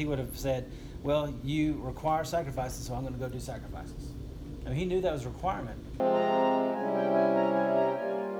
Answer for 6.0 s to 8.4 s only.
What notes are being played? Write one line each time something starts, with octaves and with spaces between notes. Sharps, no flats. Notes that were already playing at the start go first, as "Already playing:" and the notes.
Already playing: C3 F3 G#3 C4
A#5
C3 G3 C#4 E4 G#5
G5
G#5
A#5
G#5
A#5
G5
G3 A#3 F4 G#5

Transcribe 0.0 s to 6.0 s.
would have said, "Well, you require sacrifices, so I'm going to go do sacrifices." Mean, he knew that was a requirement,